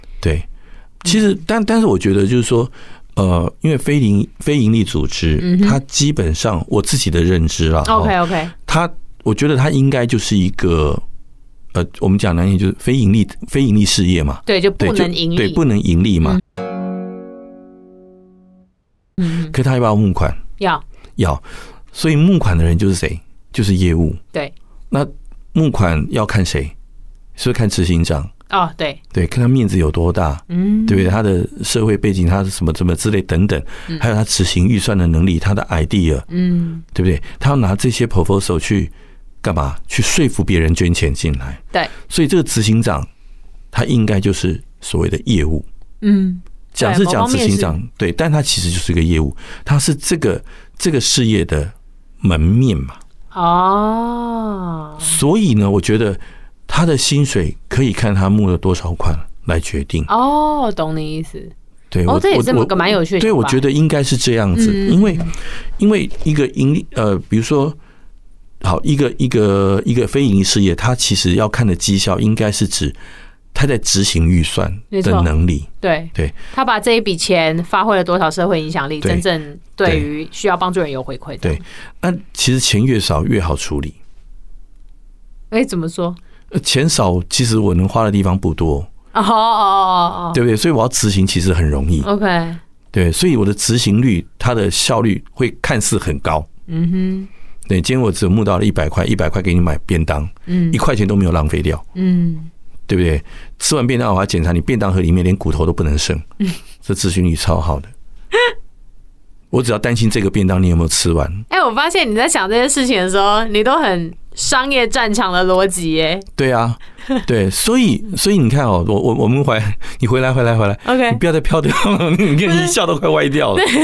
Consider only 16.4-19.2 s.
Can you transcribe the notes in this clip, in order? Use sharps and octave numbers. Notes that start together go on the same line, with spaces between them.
F#3 A#3 C#4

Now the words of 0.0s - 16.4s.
对，其实但但是我觉得就是说，呃，因为非营非营利组织，它基本上我自己的认知啦 OK 哦 OK，它 我觉得它应该就是一个呃，我们讲难听就是非盈利非盈利事业嘛，对，就不能盈利，对，不能盈利嘛。